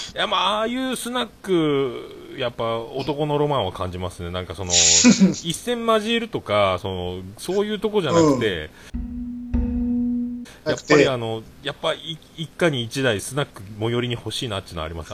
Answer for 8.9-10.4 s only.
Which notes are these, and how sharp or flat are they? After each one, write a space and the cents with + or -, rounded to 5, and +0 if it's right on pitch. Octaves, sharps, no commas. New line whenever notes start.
B3 -25
B3 -35